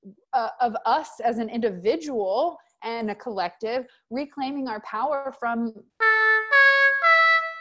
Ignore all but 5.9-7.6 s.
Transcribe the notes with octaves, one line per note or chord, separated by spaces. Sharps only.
A4
C#5
E5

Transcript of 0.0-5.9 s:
uh, of us as an individual and a collective reclaiming our power from